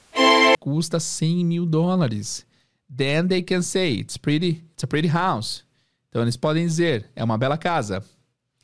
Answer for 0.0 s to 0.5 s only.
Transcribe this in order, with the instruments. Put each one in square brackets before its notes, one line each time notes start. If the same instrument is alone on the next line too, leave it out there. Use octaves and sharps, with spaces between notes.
[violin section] C4 E4 A4 C6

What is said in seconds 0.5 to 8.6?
custa 100 mil dólares. Then they can say it's pretty, it's a pretty house. Então eles podem dizer, é uma bela casa.